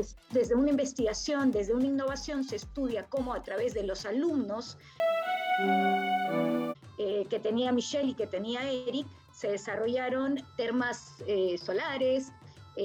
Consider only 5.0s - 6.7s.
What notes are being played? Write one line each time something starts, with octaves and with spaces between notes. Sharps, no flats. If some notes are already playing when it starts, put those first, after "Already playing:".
Already playing: E5
F#5
G3 C#4
E3 B3 D4 D5